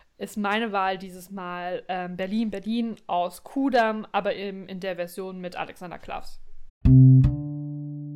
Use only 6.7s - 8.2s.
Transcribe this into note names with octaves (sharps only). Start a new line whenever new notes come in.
C3
D3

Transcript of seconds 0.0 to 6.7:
ist meine Wahl dieses Mal ähm, Berlin, Berlin aus Kudam, aber eben in der Version mit Alexander Klaas.